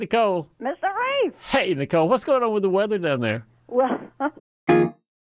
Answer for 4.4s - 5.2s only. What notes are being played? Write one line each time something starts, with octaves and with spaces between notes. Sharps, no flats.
F2 D#3 A#3 F4 G#4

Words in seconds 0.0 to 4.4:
Nicole. Mr. Reeves. Hey, Nicole. What's going on with the weather down there? Well,